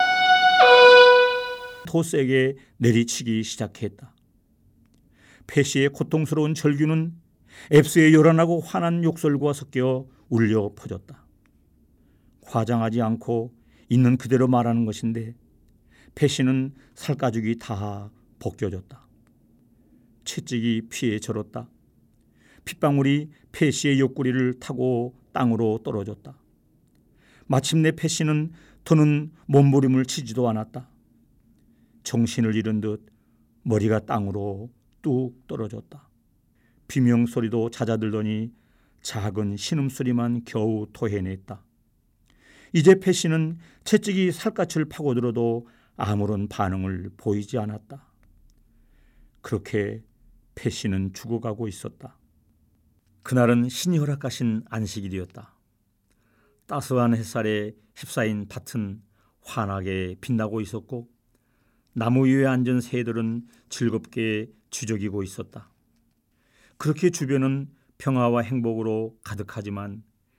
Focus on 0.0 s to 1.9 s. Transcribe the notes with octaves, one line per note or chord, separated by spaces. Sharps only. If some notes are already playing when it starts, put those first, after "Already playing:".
Already playing: F#5
B4